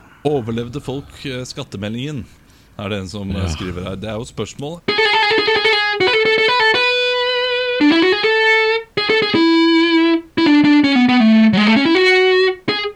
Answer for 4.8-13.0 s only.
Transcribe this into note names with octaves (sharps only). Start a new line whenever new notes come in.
G#4
A4
G#4
A4
G#4
A4
G#4
A4
G#4
A4
G#4
F#4
B4
A4
A4
A4
B4
A4
B4
D4
E4
F#4
G#4
A4
G#4
A4
G#4
E4
E4
D4
D4
C#4
B3
B3
A3
F#3
G#3
A3
C#4
E4
F#4
G#4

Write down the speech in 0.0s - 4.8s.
Overlevde folk eh, skattemeldingen? Er det en som eh, Ja. skriver her Det er jo et spørsmål.